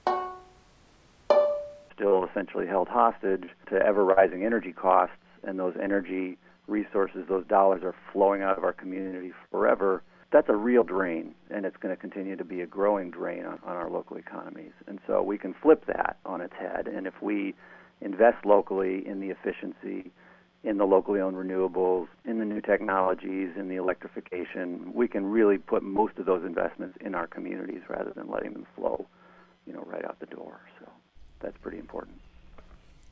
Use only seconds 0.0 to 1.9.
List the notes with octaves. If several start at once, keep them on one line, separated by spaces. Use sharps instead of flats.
F#4
D5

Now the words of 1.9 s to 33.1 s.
still essentially held hostage to ever rising energy costs and those energy resources, those dollars are flowing out of our community forever, that's a real drain, and it's going to continue to be a growing drain on, on our local economies. And so we can flip that on its head, and if we invest locally in the efficiency, in the locally owned renewables, in the new technologies, in the electrification, we can really put most of those investments in our communities rather than letting them flow, you know, right out the door. So that's pretty important.